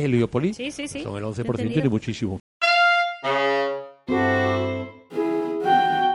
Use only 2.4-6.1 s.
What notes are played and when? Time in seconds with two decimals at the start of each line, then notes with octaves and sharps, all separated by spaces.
2.62 F5
3.24 C#3
4.09 G2 C4 E4 F#4 G4 A4 C5 D6
5.12 E4 G#4
5.62 F#4 G5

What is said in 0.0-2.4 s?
Heliópolis, son el 11% y muchísimo